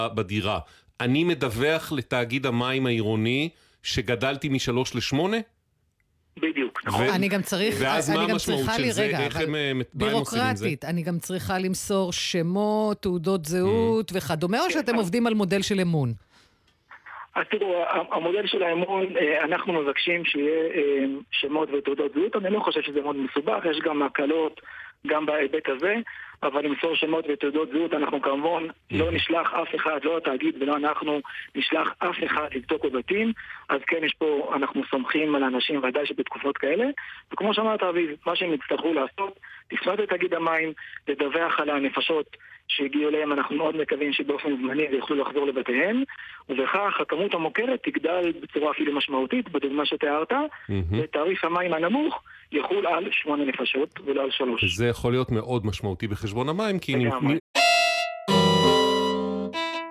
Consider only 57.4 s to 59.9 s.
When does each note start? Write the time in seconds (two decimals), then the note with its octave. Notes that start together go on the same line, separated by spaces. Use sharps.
57.55 E5 F5
58.28 F#2 E3 G3 B5
58.63 F2 G3
59.54 E4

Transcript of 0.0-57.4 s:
בדירה. אני מדווח לתאגיד המים העירוני שגדלתי משלוש לשמונה? בדיוק, נכון. אני גם צריך, ואז אני מה המשמעות צריכה של לי, זה? רגע, איך אבל הם, אה, מה הם עושים עם זה? בירוקרטית, אני גם צריכה למסור שמות, תעודות זהות וכדומה, או שאתם עובדים על מודל של אמון? אז תראו, המודל של האמון, אה, אנחנו מבקשים שיהיה אה, שמות ותעודות זהות, אני לא חושב שזה מאוד מסובך, יש גם הקלות גם בהיבט הזה, אבל למסור שמות ותעודות זהות אנחנו כמובן לא נשלח אף אחד, לא התאגיד ולא אנחנו נשלח אף אחד לבדוק בבתים, אז כן יש פה, אנחנו סומכים על האנשים ודאי שבתקופות כאלה, וכמו שאמרת אביב, מה שהם יצטרכו לעשות, לפנות לתאגיד המים, לדווח על הנפשות שהגיעו אליהם, אנחנו מאוד מקווים שבאופן זמני זה יוכלו לחזור לבתיהם, ובכך הכמות המוכרת תגדל בצורה אפילו משמעותית, בדוגמה שתיארת, ותעריף המים הנמוך יחול על שמונה נפשות ולא על שלוש. זה יכול להיות מאוד משמעותי בחשבון המים, כי לגמרי.